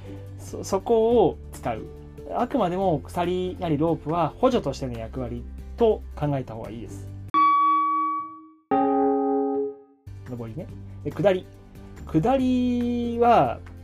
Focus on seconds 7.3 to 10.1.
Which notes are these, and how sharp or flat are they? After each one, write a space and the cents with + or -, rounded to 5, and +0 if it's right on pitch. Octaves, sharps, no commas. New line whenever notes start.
D#4 +25 C#6 +40
C#4 -15 G#4 +10 G5 +0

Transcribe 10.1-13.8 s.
上りね。で下り。下りは